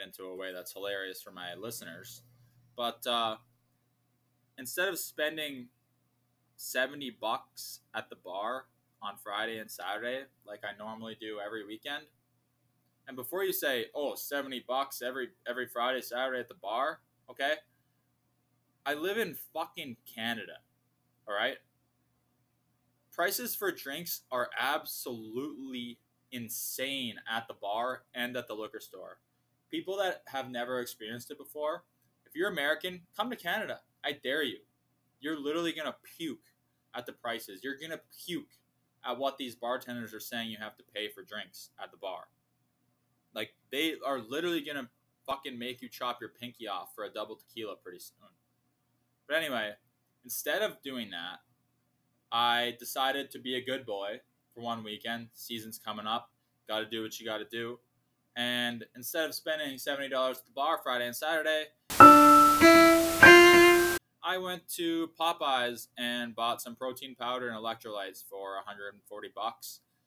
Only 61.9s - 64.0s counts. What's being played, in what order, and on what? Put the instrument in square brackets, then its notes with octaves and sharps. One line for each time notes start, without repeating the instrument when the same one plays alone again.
[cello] D4 [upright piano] E6
[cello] E4
[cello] F4 [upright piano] G6